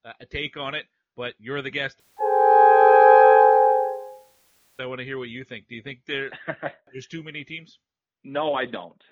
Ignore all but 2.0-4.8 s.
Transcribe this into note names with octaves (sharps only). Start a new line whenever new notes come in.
G#4 A4 C5 G5 G#5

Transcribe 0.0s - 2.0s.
a take on it, but you're the guest.